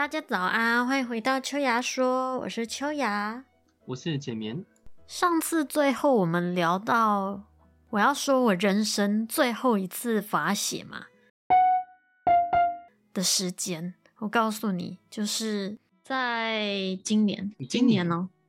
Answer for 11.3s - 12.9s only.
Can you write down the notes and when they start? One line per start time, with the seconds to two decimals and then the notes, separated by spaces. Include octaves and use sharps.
11.50 F#5
12.27 F5
12.53 F5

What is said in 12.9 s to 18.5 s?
的时间，我告诉你，就是在今年，你今年哦，